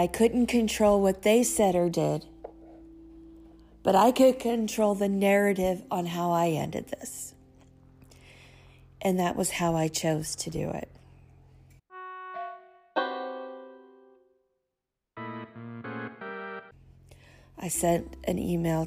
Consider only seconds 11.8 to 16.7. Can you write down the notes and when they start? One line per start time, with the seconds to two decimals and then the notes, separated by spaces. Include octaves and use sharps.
11.92 F#4
12.34 E5 F5
12.96 C4 F#4 G4 B4 C#5
15.17 A#2 A3 E4 D#5 B5
15.55 A#2
15.84 A#2 A3 C#4 G#4 C5 F#5
16.21 G3 A#4 E5 G5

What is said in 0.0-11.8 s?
I couldn't control what they said or did, but I could control the narrative on how I ended this. And that was how I chose to do it.